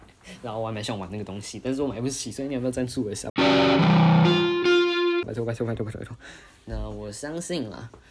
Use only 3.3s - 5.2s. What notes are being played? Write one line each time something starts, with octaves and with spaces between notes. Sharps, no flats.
C#4 F#4 G4 D5
E3 G3
F4
F4